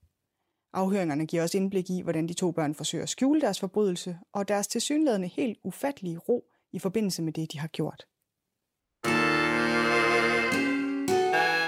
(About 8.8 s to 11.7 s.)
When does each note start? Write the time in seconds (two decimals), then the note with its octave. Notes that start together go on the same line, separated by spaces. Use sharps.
9.04 D#2 A#2 A4 A5
9.52 C5
10.52 C#4 G4
11.08 F#4 G#4 A4
11.33 E3 G#5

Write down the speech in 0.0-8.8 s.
Afhøringerne giver også indblik i, hvordan de to børn forsøger at skjule deres forbrydelse og deres tilsyneladende helt ufattelige ro i forbindelse med det, de har gjort.